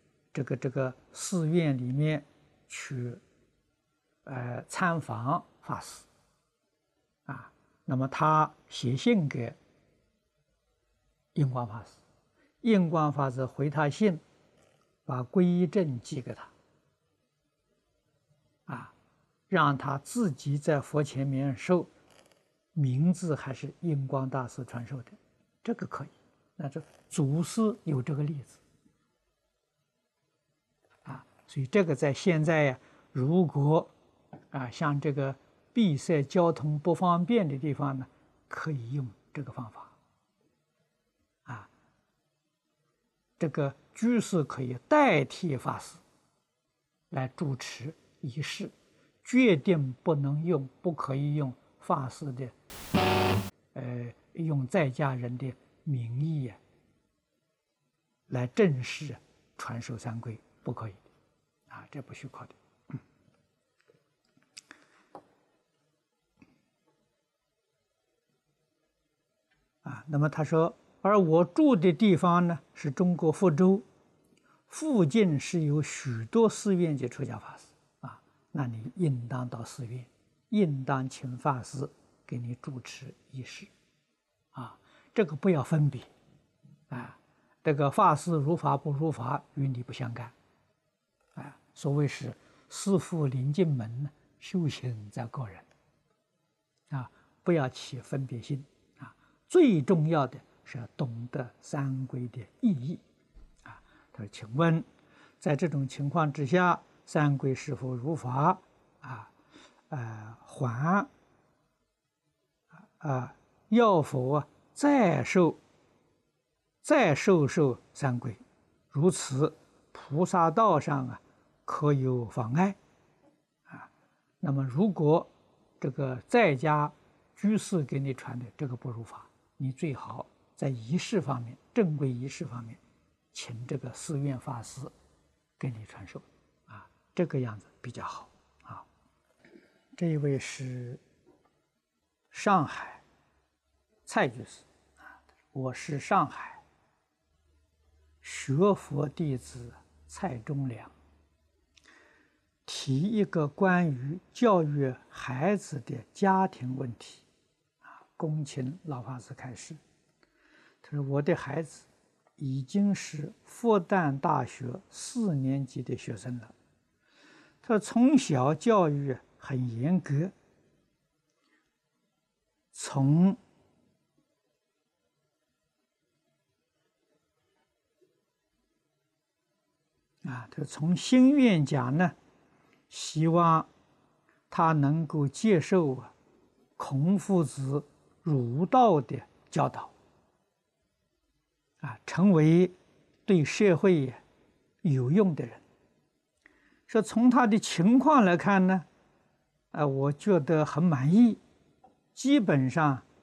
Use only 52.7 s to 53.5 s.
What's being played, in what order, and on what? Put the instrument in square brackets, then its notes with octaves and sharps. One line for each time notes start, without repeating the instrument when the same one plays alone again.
[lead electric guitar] G2 F#4